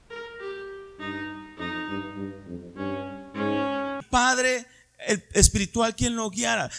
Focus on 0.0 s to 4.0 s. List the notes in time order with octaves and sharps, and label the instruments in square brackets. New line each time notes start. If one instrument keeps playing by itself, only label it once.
[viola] A#4
G4
[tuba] G2 [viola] D#4
[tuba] F2 [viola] D#4
[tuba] G2
G2
F2
[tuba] G2 [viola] C#4
[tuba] G#2 [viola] C#4